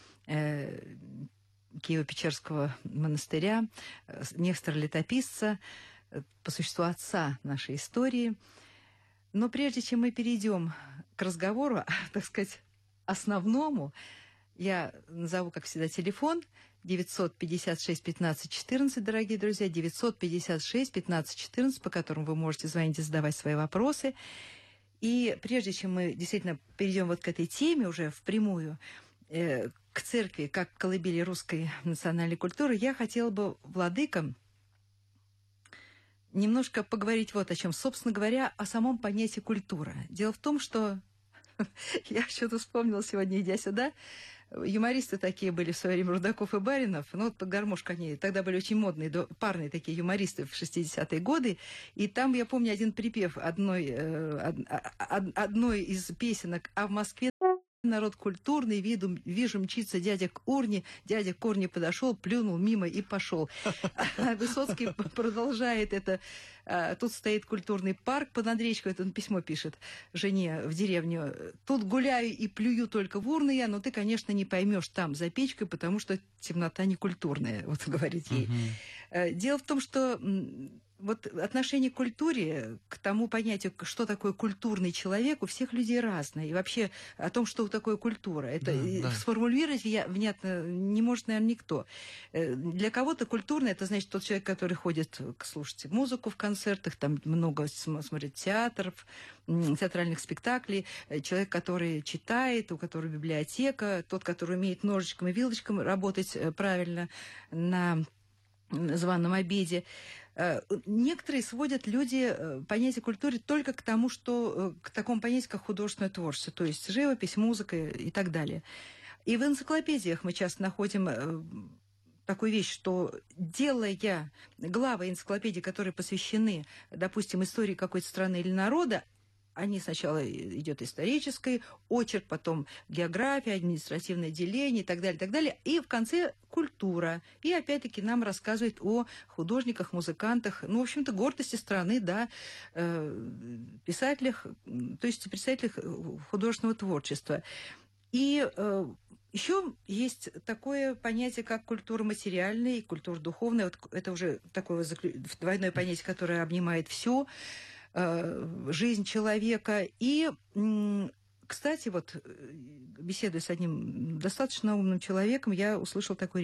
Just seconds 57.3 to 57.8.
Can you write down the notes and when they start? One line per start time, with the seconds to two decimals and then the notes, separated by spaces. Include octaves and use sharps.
57.42 F#4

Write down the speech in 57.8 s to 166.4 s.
народ культурный, виду, вижу мчится дядя к урне, дядя к урне подошел, плюнул мимо и пошел». А Высоцкий продолжает это. А, тут стоит культурный парк под Андрейчиком, это он письмо пишет жене в деревню. Тут гуляю и плюю только в урны я, но ты, конечно, не поймешь там за печкой, потому что темнота не культурная, вот говорит ей. Угу. Дело в том, что вот отношение к культуре, к тому понятию, что такое культурный человек, у всех людей разное. И вообще о том, что такое культура, это да, да. сформулировать я, внятно не может, наверное, никто. Э, для кого-то культурный это значит тот человек, который ходит слушать музыку в концертах, там много смотрит театров, театральных спектаклей, э, человек, который читает, у которого библиотека, тот, который умеет ножичком и вилочком работать э, правильно на званом обеде. Э, некоторые сводят люди э, понятие культуры только к тому, что э, к такому понятию, как художественное творчество, то есть живопись, музыка и так далее. И в энциклопедиях мы часто находим такую вещь, что делая главы энциклопедии, которые посвящены, допустим, истории какой-то страны или народа, они сначала идет исторический очерк, потом география, административное деление и так далее, и так далее. И в конце культура. И опять-таки нам рассказывает о художниках, музыкантах, ну, в общем-то, гордости страны, да, э, писателях, то есть представителях художественного творчества. И э, еще есть такое понятие, как культура материальная и культура духовная. Вот это уже такое двойное понятие, которое обнимает все. Э, жизнь человека. И, кстати, вот э, беседуя с одним достаточно умным человеком, я услышал такую